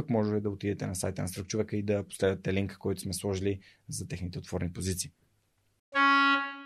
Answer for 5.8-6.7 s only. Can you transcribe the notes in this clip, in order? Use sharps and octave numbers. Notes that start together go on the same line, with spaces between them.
C#4 C#5